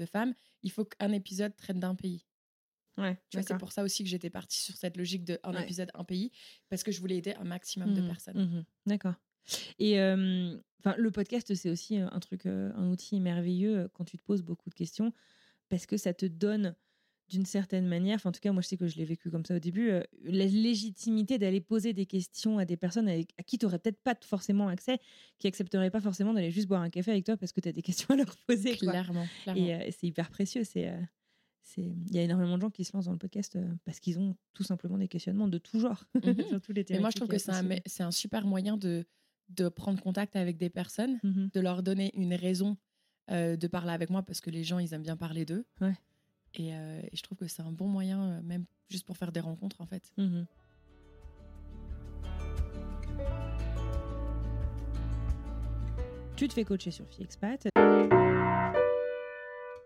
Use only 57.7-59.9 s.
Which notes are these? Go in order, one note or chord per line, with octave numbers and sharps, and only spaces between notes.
G#3 D4 F#4 A4 A#4
B1 F#2
B4 D5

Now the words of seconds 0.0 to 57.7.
de femmes, il faut qu'un épisode traite d'un pays. Ouais, Tu vois, c'est pour ça aussi que j'étais partie sur cette logique de un Ouais. épisode, un pays, parce que je voulais aider un maximum de Mhm, personnes. mhm, D'accord. Et euh, le podcast, c'est aussi euh, un truc, euh, un outil merveilleux euh, quand tu te poses beaucoup de questions, parce que ça te donne d'une certaine manière, en tout cas, moi je sais que je l'ai vécu comme ça au début, euh, la légitimité d'aller poser des questions à des personnes avec- à qui tu n'aurais peut-être pas forcément accès, qui accepteraient pas forcément d'aller juste boire un café avec toi parce que tu as des questions à leur poser. Clairement, clairement. Et euh, c'est hyper précieux. C'est, il y a énormément de gens qui se lancent dans le podcast euh, parce qu'ils ont tout simplement des questionnements de tout genre Mhm. sur tous les Mais moi, je trouve que c'est un, super moyen de, de prendre contact avec des personnes, Mhm. de leur donner une raison euh, de parler avec moi parce que les gens, ils aiment bien parler d'eux. Ouais. Et, euh, et je trouve que c'est un bon moyen, même juste pour faire des rencontres, en fait. Mhm. Tu te fais coacher sur FiExpat.